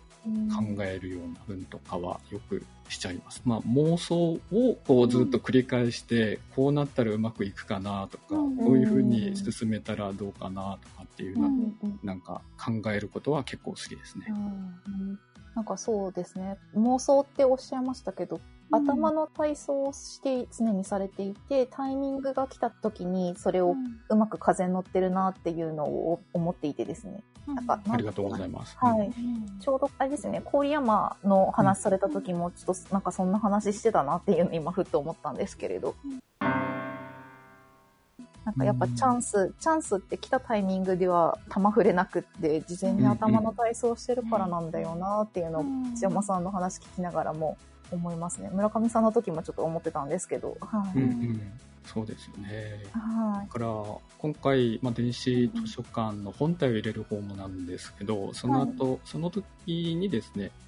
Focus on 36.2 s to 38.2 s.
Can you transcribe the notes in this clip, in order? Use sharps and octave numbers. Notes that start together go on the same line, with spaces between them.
G2 C3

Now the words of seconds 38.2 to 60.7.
なんかやっぱチャンス、チャンスって来たタイミングでは玉触れなくって、事前に頭の体操してるからなんだよなっていうのを、内山さんの話聞きながらも思いますね。村上さんの時もちょっと思ってたんですけど、はい。うんうんそうですよね。はい。だから、今回、まあ、電子図書館の本体を入れる方もなんですけど、その後、はい、その時にですね、